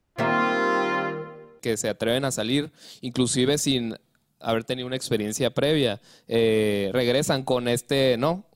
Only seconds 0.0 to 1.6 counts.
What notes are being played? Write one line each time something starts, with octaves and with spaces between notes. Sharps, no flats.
D#3 G3 A#3 C4 F4 E5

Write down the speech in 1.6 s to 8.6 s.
que se atreven a salir, inclusive sin haber tenido una experiencia previa, eh, regresan con este, ¿no?